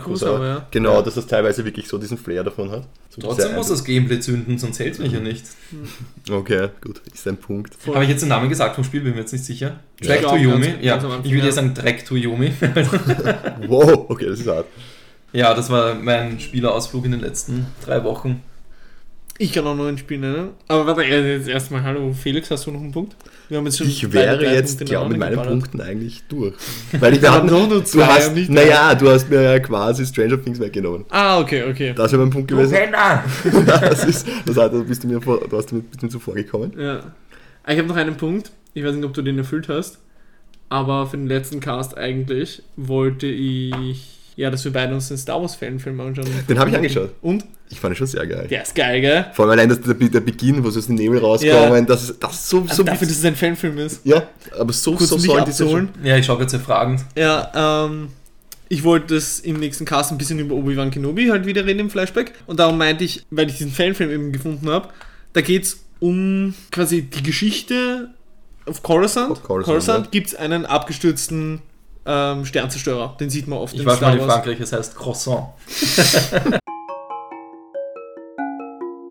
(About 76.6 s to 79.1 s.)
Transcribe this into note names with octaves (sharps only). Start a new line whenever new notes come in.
E4 G#5 C6
C#5 A#5 C#6
A#4 G#5 C6
E4 G5 A#5
E4
C#5
A#4
E4
C#4 F5 G#5
A#4
F4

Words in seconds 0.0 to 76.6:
Kurosawa, ja. Genau, Ja. dass das teilweise wirklich so diesen Flair davon hat. So Trotzdem muss das Gameplay zünden, sonst hält es mich ja nicht. Okay, gut, ist ein Punkt. Habe ich jetzt den Namen gesagt vom Spiel, bin mir jetzt nicht sicher. Track to Yomi. ganz- Ja, ich würde ja. ja sagen Track to Yomi. Wow, okay, das ist hart. ja, das war mein Spielerausflug in den letzten drei Wochen. Ich kann auch noch ein Spiel nennen. Aber warte, äh, jetzt erstmal, hallo Felix, hast du noch einen Punkt? Wir haben jetzt schon Ich wäre drei jetzt, Punkte glaube mit meinen hintereinander Punkten eigentlich durch. Weil ich, wir hatten, haben doch nur du zwei, hast, nicht naja, du hast mir ja quasi Stranger Things weggenommen. Ah, okay, okay. Das wäre mein Punkt gewesen. Penner! Das ist, das heißt, du bist du mir, vor, du hast mir, bist mir zuvor gekommen. Ja. Ich habe noch einen Punkt. Ich weiß nicht, ob du den erfüllt hast. Aber für den letzten Cast eigentlich wollte ich. Ja, dass wir beide uns den Star Wars Fanfilm anschauen. Den habe ich angeschaut. Und? Ich fand ihn schon sehr geil. Der ist geil, gell? Vor allem allein das, der, der Beginn, wo sie aus dem Nebel rauskommen, Ja. das ist das ist so, Also so dafür, dass es ein Fanfilm ist. Ja, aber so, Kurz so sollen diese abzuholen. Ja, ich schaue jetzt sehr fragend. Ja, ähm. Ich wollte das im nächsten Cast ein bisschen über Obi-Wan Kenobi halt wieder reden im Flashback. Und darum meinte ich, weil ich diesen Fanfilm eben gefunden habe, da geht es um quasi die Geschichte auf Coruscant. Auf Coruscant, ja. gibt es einen abgestürzten ähm, Sternzerstörer. Den sieht man oft Ich in war schon mal Star in Wars. Frankreich, es heißt Croissant.